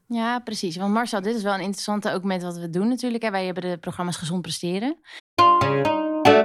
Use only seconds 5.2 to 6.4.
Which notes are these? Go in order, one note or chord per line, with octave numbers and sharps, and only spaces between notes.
F4
C#3
D#4
A3 D4 F#4